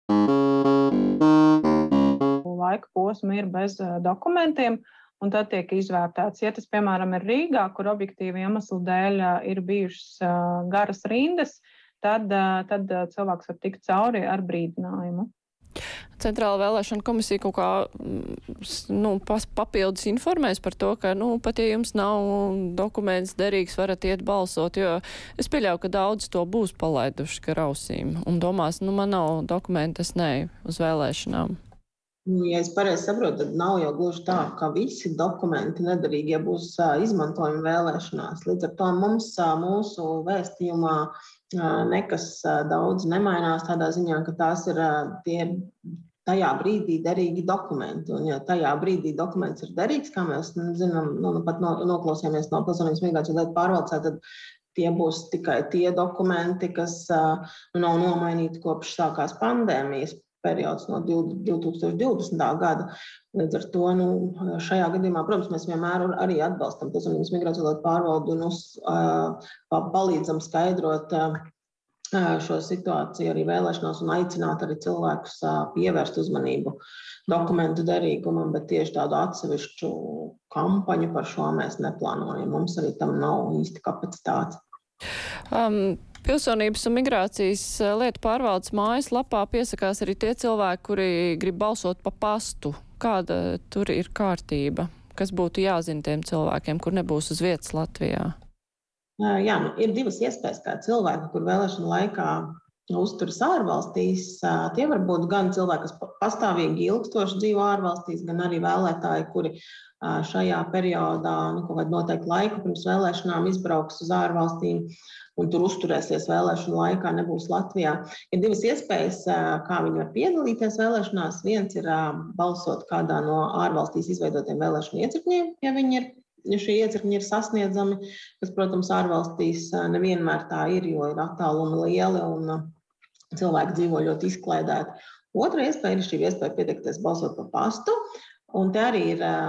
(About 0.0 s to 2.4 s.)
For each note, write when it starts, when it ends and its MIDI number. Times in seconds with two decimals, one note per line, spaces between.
0.09 0.23 44
0.27 0.61 49
0.64 0.86 49
0.91 1.15 31
1.20 1.55 51
1.63 1.83 39
1.91 2.12 37
2.20 2.35 49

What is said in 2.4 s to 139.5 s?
laika posmu ir bez uh, dokumentiem. Un tad tiek izvērtēts, ja tas, piemēram, ir Rīgā, kur objektīvi iemeslu dēļ uh, ir bijušas uh, garas rindas, tad, tad cilvēks var tikt cauri ar brīdinājumu. Centrāla vēlēšana komisija kaut kā mm, nu, papildus informēs par to, ka, nu, pat ja jums nav dokuments derīgs, varat iet balsot, jo es pieļauju, ka daudz to būs palaiduši gar ausīm un domās, nu, man nav dokumenta, es neju uz vēlēšanām. Ja es pareizi saprotu, tad nav jau gluži tā, ka visi dokumenti nederīgie būs izmantojami vēlēšanās. Līdz ar to mums mūsu vēstījumā nekas daudz nemainās tādā ziņā, ka tās ir tie tajā brīdī derīgi dokumenti. Un, ja tajā brīdī dokuments ir derīgs, kā mēs zinām, nu, nu pat no, noklausījāmies no pilsonības migrācijas lietu pārvaldes, tad tie būs tikai tie dokumenti, kas nu, nav nomainīti kopš sākās pandēmijas periods no 2020. gada. Līdz ar to nu, šajā gadījumā, protams, mēs vienmēr arī atbalstam pilsonības migrācijas pārvaldu un uz, palīdzam skaidrot šo situāciju arī vēlēšanās un aicināt arī cilvēkus pievērst uzmanību dokumentu derīgumam, bet tieši tādu atsevišķu kampaņu par šo mēs neplānojam. Mums arī tam nav īsti kapacitāte. Um, Pilsonības un migrācijas lietu pārvaldes mājaslapā piesakās arī tie cilvēki, kuri grib balsot pa pastu. Kāda tur ir kārtība? Kas būtu jāzina tiem cilvēkiem, kur nebūs uz vietas Latvijā? Jā, nu, ir divas iespējas, kā cilvēki, kur vēlēšana laikā uzturas ārvalstīs. Tie var būt gan cilvēki, kas pastāvīgi ilgstoši dzīvo ārvalstīs, gan arī vēlētāji, kuri šajā periodā, nu, kaut kādu noteiktu laiku pirms vēlēšanām, izbrauks uz ārvalstīm un tur uzturēsies vēlēšanu laikā, nebūs Latvijā. Ir divas iespējas, kā viņi var piedalīties vēlēšanās. Viens ir balsot kādā no ārvalstīs izveidotiem vēlēšanu iecirkņiem, ja viņi ir ja šie iecirkņi ir sasniedzami, kas, protams, ārvalstīs nevienmēr tā ir, jo ir attālumi lieli un cilvēki dzīvo ļoti izklaidēti. Otra iespēja ir šī iespēja pieteikties balsot pa pastu. Un te arī ir